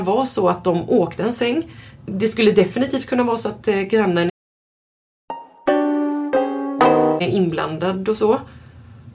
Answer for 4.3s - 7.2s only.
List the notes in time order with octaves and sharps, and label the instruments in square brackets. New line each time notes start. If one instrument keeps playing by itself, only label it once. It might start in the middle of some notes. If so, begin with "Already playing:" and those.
[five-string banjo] A#5
[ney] D4 [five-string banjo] F#4 G4 D5
[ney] C#4 [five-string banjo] G4 G#4 C5
[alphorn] D#3 [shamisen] B3 G4 C5 [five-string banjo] E4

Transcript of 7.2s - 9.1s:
är inblandad och så